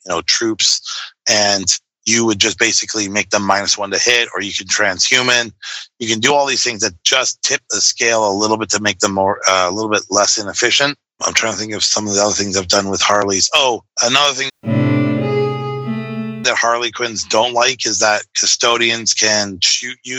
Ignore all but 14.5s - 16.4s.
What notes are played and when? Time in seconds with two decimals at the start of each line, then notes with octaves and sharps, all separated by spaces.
14.65 A2 C3 D4
15.20 G#4
15.84 A3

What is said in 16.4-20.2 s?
that Harlequins don't like is that custodians can shoot you